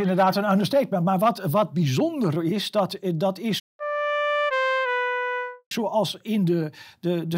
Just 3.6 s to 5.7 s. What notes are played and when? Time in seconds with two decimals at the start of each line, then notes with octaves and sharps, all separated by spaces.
3.82 D5
4.51 C5
4.86 B4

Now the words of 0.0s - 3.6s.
inderdaad een understatement. Maar wat, wat bijzonder is, dat, dat is